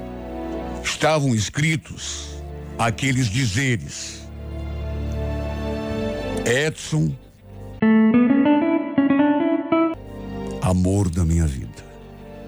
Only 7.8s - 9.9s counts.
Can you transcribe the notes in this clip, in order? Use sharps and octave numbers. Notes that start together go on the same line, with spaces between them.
A3
B3
C#4
D4
E4
C#4
C#4
D4
E4
E4